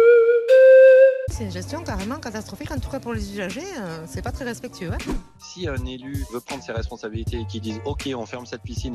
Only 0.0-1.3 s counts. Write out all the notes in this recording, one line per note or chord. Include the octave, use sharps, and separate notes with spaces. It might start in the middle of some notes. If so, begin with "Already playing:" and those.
Already playing: A#4
C5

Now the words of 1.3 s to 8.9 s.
C'est une gestion carrément catastrophique, en tout cas pour les usagers. Euh, c'est pas très respectueux. Hein. si un élu veut prendre ses responsabilités et qu'il dise OK, on ferme cette piscine